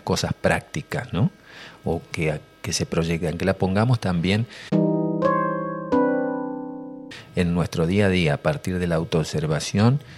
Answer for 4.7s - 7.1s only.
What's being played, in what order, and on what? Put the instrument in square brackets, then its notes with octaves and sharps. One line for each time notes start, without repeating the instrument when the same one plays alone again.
[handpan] E3 G3 D#4
C5 C#5
C4 D4 B4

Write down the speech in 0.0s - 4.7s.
cosas prácticas, ¿no? O que, que se proyectan, que la pongamos también